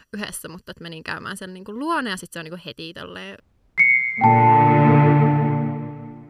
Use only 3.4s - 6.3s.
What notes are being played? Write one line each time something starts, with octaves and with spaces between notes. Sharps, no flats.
C7 C#7
A#2 D3 G5 A5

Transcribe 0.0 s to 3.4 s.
yhdessä, mutta että menin käymään sen niinku luona ja sitten se on niinku heti tolleen,